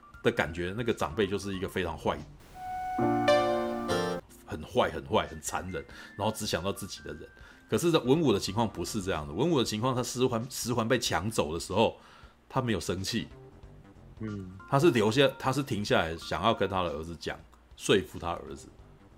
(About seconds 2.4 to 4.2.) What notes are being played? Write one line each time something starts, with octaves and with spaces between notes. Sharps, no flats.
F#5
A#2 D4
C5 D5
F3 C4 A4 A#4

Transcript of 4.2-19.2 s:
很坏、很坏、很残忍，然后只想到自己的人。可是文武的情况不是这样的，文武的情况，他十环十环被抢走的时候，他没有生气，嗯，他是留下，他是停下来，想要跟他的儿子讲，说服他儿子，